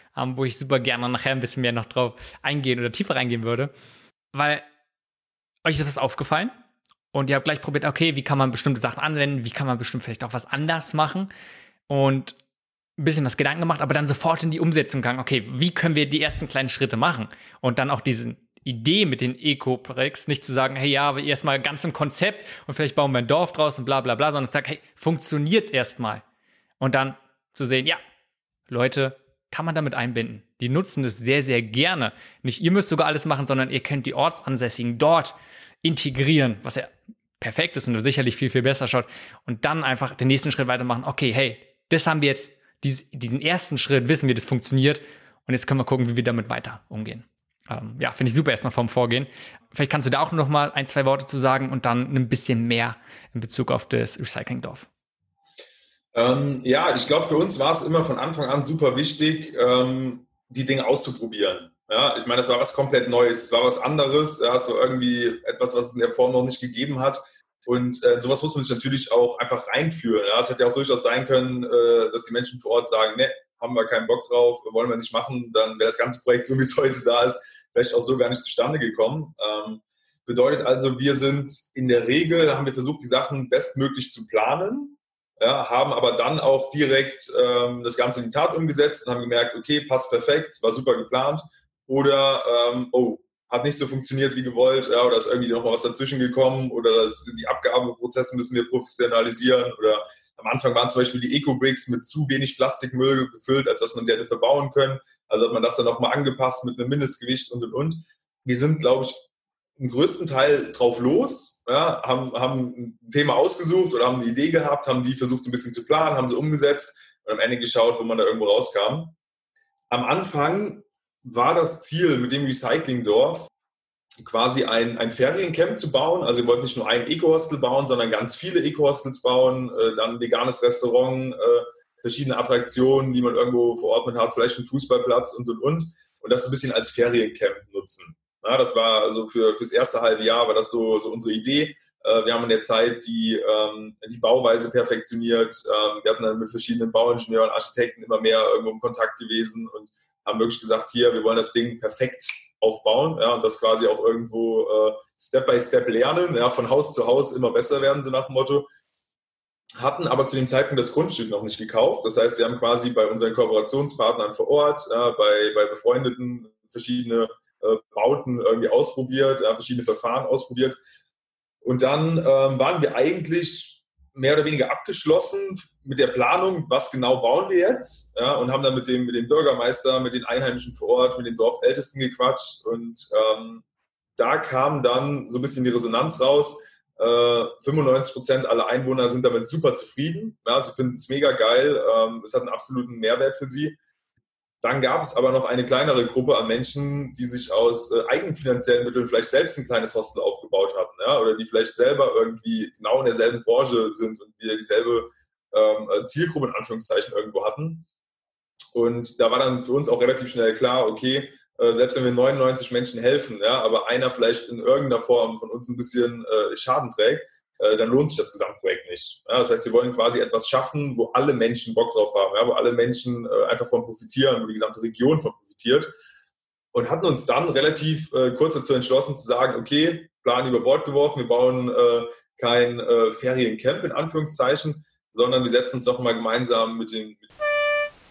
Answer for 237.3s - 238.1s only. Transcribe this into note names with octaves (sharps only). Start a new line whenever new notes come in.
D5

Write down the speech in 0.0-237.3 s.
ähm, wo ich super gerne nachher ein bisschen mehr noch drauf eingehen oder tiefer reingehen würde. Weil euch ist was aufgefallen und ihr habt gleich probiert, okay, wie kann man bestimmte Sachen anwenden, wie kann man bestimmt vielleicht auch was anders machen. Und ein bisschen was Gedanken gemacht, aber dann sofort in die Umsetzung gegangen. Okay, wie können wir die ersten kleinen Schritte machen? Und dann auch diese Idee mit den Eco-Bricks, nicht zu sagen, hey, ja, erstmal ganz im Konzept und vielleicht bauen wir ein Dorf draus und bla bla bla, sondern zu sagen, hey, funktioniert's erstmal? Und dann zu sehen, ja, Leute, kann man damit einbinden. Die nutzen es sehr, sehr gerne. Nicht ihr müsst sogar alles machen, sondern ihr könnt die Ortsansässigen dort integrieren, was ja perfekt ist und sicherlich viel, viel besser schaut. Und dann einfach den nächsten Schritt weitermachen. Okay, hey, das haben wir jetzt, diesen ersten Schritt wissen wir, das funktioniert. Und jetzt können wir gucken, wie wir damit weiter umgehen. Ähm, ja, finde ich super erstmal vom Vorgehen. Vielleicht kannst du da auch noch mal ein, zwei Worte zu sagen und dann ein bisschen mehr in Bezug auf das Recyclingdorf. Ähm, ja, ich glaube, für uns war es immer von Anfang an super wichtig, ähm, die Dinge auszuprobieren. Ja, ich meine, das war was komplett Neues, es war was anderes, ja, so irgendwie etwas, was es in der Form noch nicht gegeben hat. Und äh, sowas muss man sich natürlich auch einfach reinführen. Ja. Es hätte ja auch durchaus sein können, äh, dass die Menschen vor Ort sagen, ne, haben wir keinen Bock drauf, wollen wir nicht machen, dann wäre das ganze Projekt, so wie es heute da ist, vielleicht auch so gar nicht zustande gekommen. Ähm, bedeutet also, wir sind in der Regel, haben wir versucht, die Sachen bestmöglich zu planen, ja, haben aber dann auch direkt ähm, das Ganze in die Tat umgesetzt und haben gemerkt, okay, passt perfekt, war super geplant. Oder, ähm, oh, hat nicht so funktioniert wie gewollt, ja, oder ist irgendwie noch mal was dazwischen gekommen, oder das, die Abgabeprozesse müssen wir professionalisieren, oder am Anfang waren zum Beispiel die Eco-Bricks mit zu wenig Plastikmüll gefüllt, als dass man sie hätte verbauen können. Also hat man das dann nochmal angepasst mit einem Mindestgewicht und und und. Wir sind, glaube ich, im größten Teil drauf los, ja, haben, haben ein Thema ausgesucht oder haben eine Idee gehabt, haben die versucht so ein bisschen zu planen, haben sie umgesetzt und am Ende geschaut, wo man da irgendwo rauskam. Am Anfang war das Ziel mit dem Recyclingdorf, quasi ein, ein Feriencamp zu bauen. Also wir wollten nicht nur ein Eco-Hostel bauen, sondern ganz viele Eco-Hostels bauen, äh, dann ein veganes Restaurant, äh, verschiedene Attraktionen, die man irgendwo vor Ort mit hat, vielleicht einen Fußballplatz und, und, und. Und das ein bisschen als Feriencamp nutzen. Ja, das war also für fürs erste halbe Jahr war das so, so unsere Idee. Äh, wir haben in der Zeit die, ähm, die Bauweise perfektioniert. Ähm, wir hatten dann mit verschiedenen Bauingenieuren, Architekten immer mehr irgendwo im Kontakt gewesen und haben wirklich gesagt, hier, wir wollen das Ding perfekt aufbauen ja, und das quasi auch irgendwo äh, Step by Step lernen, ja, von Haus zu Haus immer besser werden, so nach dem Motto. Hatten aber zu dem Zeitpunkt das Grundstück noch nicht gekauft. Das heißt, wir haben quasi bei unseren Kooperationspartnern vor Ort, ja, bei, bei befreundeten verschiedene äh, Bauten irgendwie ausprobiert, ja, verschiedene Verfahren ausprobiert. Und dann ähm, waren wir eigentlich mehr oder weniger abgeschlossen mit der Planung, was genau bauen wir jetzt, ja, und haben dann mit dem, mit dem Bürgermeister, mit den Einheimischen vor Ort, mit den Dorfältesten gequatscht und ähm, da kam dann so ein bisschen die Resonanz raus. Äh, 95 Prozent aller Einwohner sind damit super zufrieden. Ja, sie finden es mega geil. Ähm, es hat einen absoluten Mehrwert für sie. Dann gab es aber noch eine kleinere Gruppe an Menschen, die sich aus äh, eigenfinanziellen Mitteln vielleicht selbst ein kleines Hostel aufgebaut hatten, ja, oder die vielleicht selber irgendwie genau in derselben Branche sind und wieder dieselbe ähm, Zielgruppe in Anführungszeichen irgendwo hatten. Und da war dann für uns auch relativ schnell klar, okay, äh, selbst wenn wir 99 Menschen helfen, ja, aber einer vielleicht in irgendeiner Form von uns ein bisschen äh, Schaden trägt, äh, dann lohnt sich das Gesamtprojekt nicht. Ja, das heißt, wir wollen quasi etwas schaffen, wo alle Menschen Bock drauf haben, ja, wo alle Menschen äh, einfach von profitieren, wo die gesamte Region von profitiert. Und hatten uns dann relativ äh, kurz dazu entschlossen zu sagen, okay, Plan über Bord geworfen, wir bauen äh, kein äh, Feriencamp in Anführungszeichen, sondern wir setzen uns doch mal gemeinsam mit dem, mit